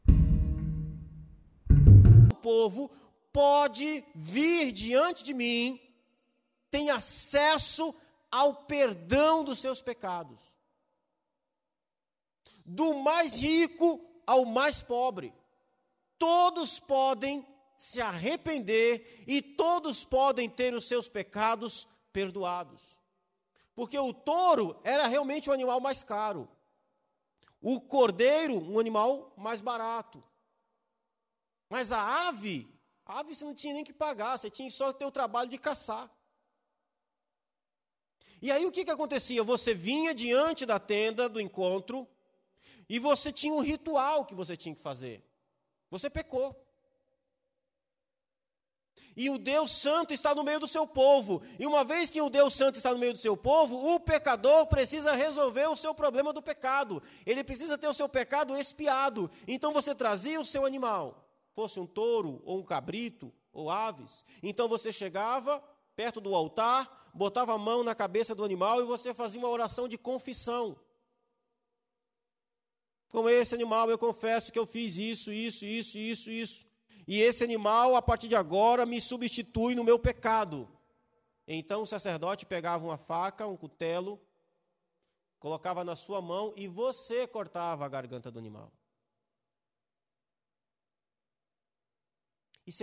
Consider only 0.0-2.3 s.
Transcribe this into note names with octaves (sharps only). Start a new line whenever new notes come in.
D#3
D3
G2
A#2